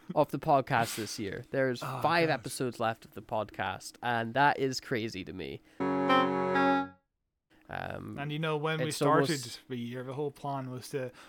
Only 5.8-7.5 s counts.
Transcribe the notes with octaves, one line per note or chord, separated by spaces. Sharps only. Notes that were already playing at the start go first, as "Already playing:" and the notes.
Already playing: F#2 C#3 F#3
C4
C#4